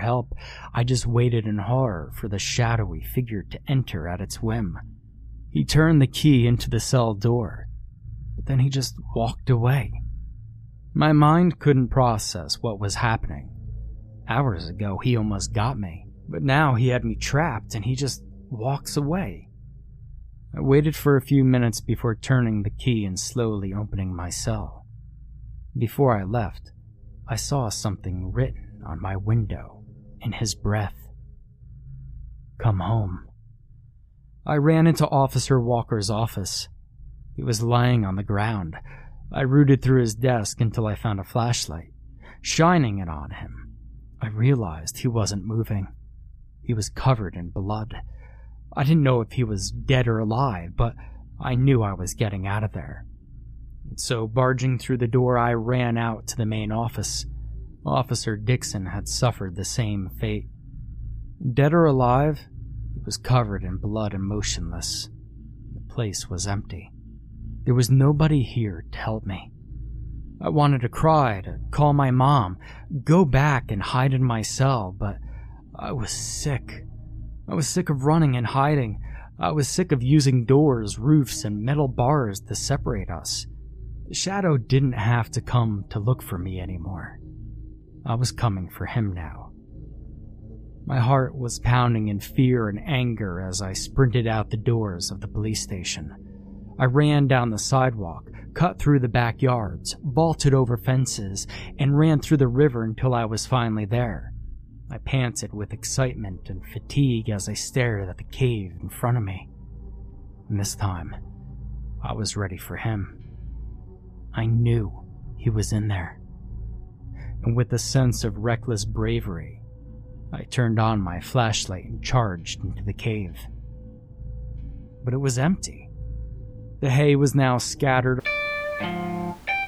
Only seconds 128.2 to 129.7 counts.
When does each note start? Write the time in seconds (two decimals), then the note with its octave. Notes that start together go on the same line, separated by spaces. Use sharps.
128.26 D5
128.80 G#2 F3
129.49 G5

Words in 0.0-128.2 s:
help. I just waited in horror for the shadowy figure to enter at its whim. He turned the key into the cell door, but then he just walked away. My mind couldn't process what was happening. Hours ago, he almost got me, but now he had me trapped and he just walks away. I waited for a few minutes before turning the key and slowly opening my cell. Before I left, I saw something written on my window in his breath. Come home. I ran into Officer Walker's office. He was lying on the ground. I rooted through his desk until I found a flashlight. Shining it on him, I realized he wasn't moving. He was covered in blood. I didn't know if he was dead or alive, but I knew I was getting out of there. So, barging through the door, I ran out to the main office. Officer Dixon had suffered the same fate. Dead or alive, he was covered in blood and motionless. The place was empty. There was nobody here to help me. I wanted to cry, to call my mom, go back and hide in my cell, but I was sick. I was sick of running and hiding. I was sick of using doors, roofs, and metal bars to separate us. The shadow didn't have to come to look for me anymore. I was coming for him now. My heart was pounding in fear and anger as I sprinted out the doors of the police station. I ran down the sidewalk, cut through the backyards, vaulted over fences, and ran through the river until I was finally there. I panted with excitement and fatigue as I stared at the cave in front of me. And this time, I was ready for him. I knew he was in there. And with a sense of reckless bravery, I turned on my flashlight and charged into the cave. But it was empty. The hay was now scattered